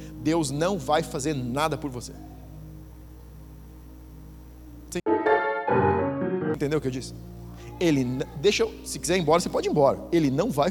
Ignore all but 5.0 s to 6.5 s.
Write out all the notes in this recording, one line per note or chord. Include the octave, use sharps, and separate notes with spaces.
D#4 E4 A4
A4 C#5 F5 A6
F#1 G2 A#2 G3 B4 G#5
C#3 C#5
F#3
A#2 D#3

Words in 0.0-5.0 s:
Deus não vai fazer nada por você. Você